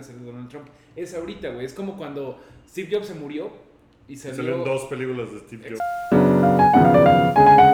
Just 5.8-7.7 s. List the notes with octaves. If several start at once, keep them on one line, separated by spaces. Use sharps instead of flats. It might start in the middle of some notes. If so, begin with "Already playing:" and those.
Already playing: F5
F#2 C#3 F#3 B3 D4
F5
G#5
G#1 F#2 C#3 F3 B3 F#5
F5
D5
F5
D2 C#3 G#3 C#4 G#5
G#5
F#5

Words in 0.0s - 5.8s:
hacer de Donald Trump. Es ahorita, güey. Es como cuando Steve Jobs se murió y salió... Salieron dos películas de Steve Jobs.